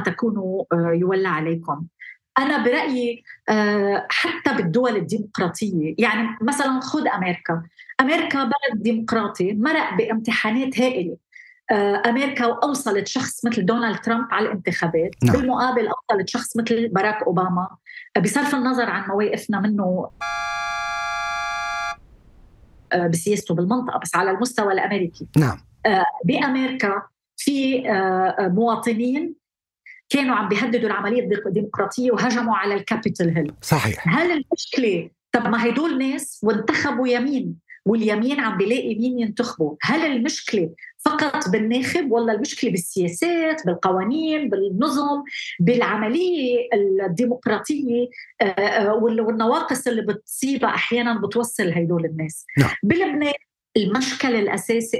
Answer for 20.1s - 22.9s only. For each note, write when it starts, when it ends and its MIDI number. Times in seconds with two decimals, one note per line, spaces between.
20.21 21.91 77
20.21 21.91 80
20.21 21.91 86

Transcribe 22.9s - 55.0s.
آه، بسياسته بالمنطقة بس على المستوى الأمريكي. نعم. بأمريكا في مواطنين كانوا عم بيهددوا العملية الديمقراطية وهجموا على الكابيتال هيل. صحيح. هل المشكلة طب ما هدول ناس وانتخبوا يمين واليمين عم بيلاقي مين ينتخبه هل المشكلة فقط بالناخب ولا المشكلة بالسياسات بالقوانين بالنظم بالعملية الديمقراطية آه، آه، والنواقص اللي بتصيبها أحيانا بتوصل هدول الناس نعم. بلبنان المشكل الأساسي